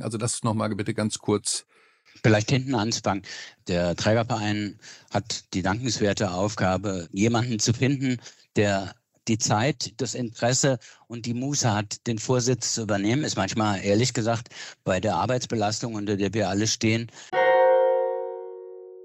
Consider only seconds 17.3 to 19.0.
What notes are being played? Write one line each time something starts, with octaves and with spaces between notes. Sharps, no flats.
F#4 A#4 C5 A#5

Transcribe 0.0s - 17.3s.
Also das nochmal bitte ganz kurz Vielleicht hinten anzufangen. Der Trägerverein hat die dankenswerte Aufgabe, jemanden zu finden, der die Zeit, das Interesse und die Muße hat, den Vorsitz zu übernehmen, ist manchmal, ehrlich gesagt, bei der Arbeitsbelastung, unter der wir alle stehen,